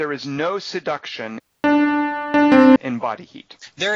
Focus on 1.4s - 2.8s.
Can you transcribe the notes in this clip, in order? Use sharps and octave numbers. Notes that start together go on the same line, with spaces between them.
D4
D4
C4